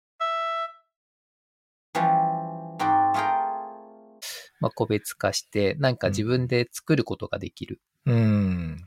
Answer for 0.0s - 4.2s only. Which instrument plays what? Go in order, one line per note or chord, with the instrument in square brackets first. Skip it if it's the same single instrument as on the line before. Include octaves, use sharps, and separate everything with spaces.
[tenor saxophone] E5
[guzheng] E3 F3 G3 C#4
G#2 C4 F#4 D5
A3 F4 G#4 A#4 G5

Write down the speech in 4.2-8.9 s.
まあ個別化してなんか自分で作ることができる。うん。